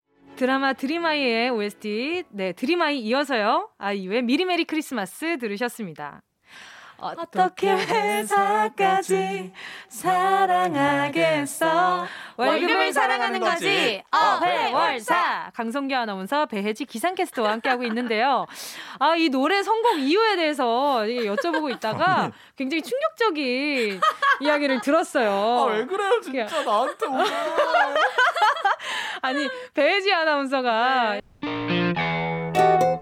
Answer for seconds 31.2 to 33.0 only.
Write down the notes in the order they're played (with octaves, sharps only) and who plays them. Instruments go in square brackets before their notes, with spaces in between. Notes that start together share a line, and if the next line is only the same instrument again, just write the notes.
[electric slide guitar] D4 A#4
[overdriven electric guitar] F3
[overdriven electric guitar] E2 [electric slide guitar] B4 F#5 G#5
[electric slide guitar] F#4 [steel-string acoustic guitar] G4 A4 D#5 [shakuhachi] F#5
[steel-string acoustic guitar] C5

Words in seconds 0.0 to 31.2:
드라마 드림하이의 OST 네, 드림하이 이어서요. 아이유의 미리 메리 크리스마스 들으셨습니다. 어떻게 회사까지 사랑하겠어? 월급을 사랑하는 거지. 어회월사. 강성규 아나운서 배혜지 기상캐스터와 함께하고 있는데요. 아 이 노래 선곡 이유에 대해서 여쭤보고 있다가 굉장히 충격적인 이야기를 들었어요. 아 왜 그래요 진짜. 나한테 오늘 아니 배혜지 아나운서가 네.